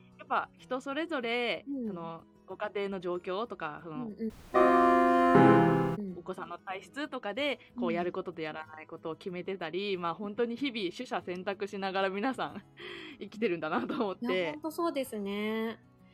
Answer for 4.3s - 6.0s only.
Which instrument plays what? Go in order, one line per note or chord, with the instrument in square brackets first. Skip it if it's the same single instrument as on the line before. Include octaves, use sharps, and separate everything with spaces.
[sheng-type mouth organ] C4 F4 [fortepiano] F#4 D#5 D6
[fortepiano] C3 E3 G#3